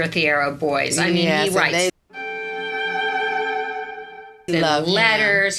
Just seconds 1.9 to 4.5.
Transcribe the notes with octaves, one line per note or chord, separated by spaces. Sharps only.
A4 G5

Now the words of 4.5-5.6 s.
them letters.